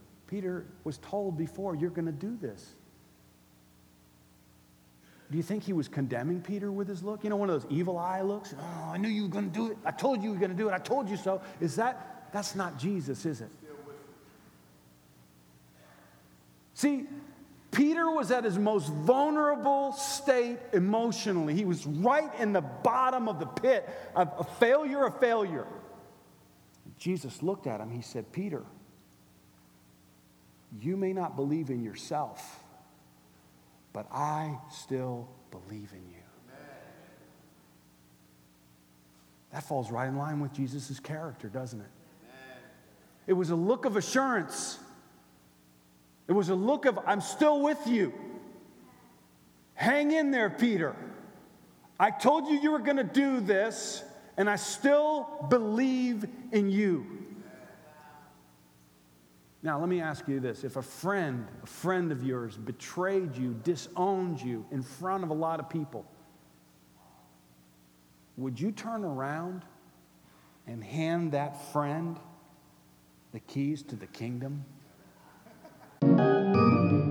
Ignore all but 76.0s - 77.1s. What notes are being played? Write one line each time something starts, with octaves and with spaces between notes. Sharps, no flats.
C#3 E3 F3 A#3 C#4
G4 D#5 F#5 G#5
G3
G#2 B2 A#3 D6 D#6
F3 D4
G#2 D3